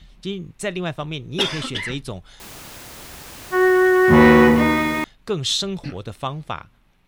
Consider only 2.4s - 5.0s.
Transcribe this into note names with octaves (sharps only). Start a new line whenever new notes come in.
F#4
D#2 B4
D#4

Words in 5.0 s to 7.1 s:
更生活的方法。